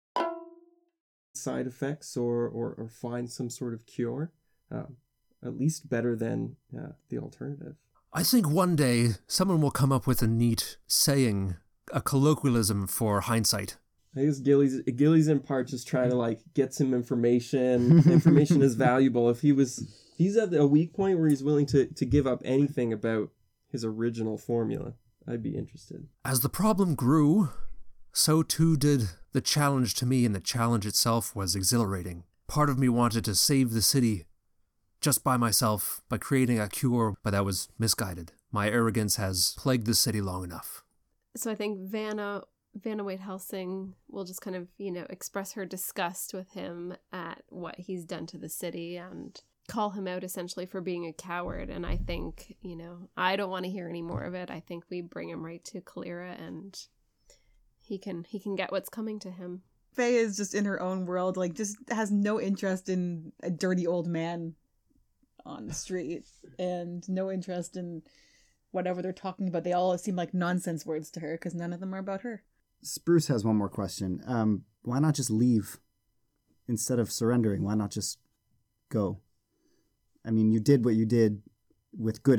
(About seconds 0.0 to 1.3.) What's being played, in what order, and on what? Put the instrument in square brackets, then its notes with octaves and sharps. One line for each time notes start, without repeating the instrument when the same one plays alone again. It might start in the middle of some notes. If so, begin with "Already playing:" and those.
[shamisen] E4 F4 B5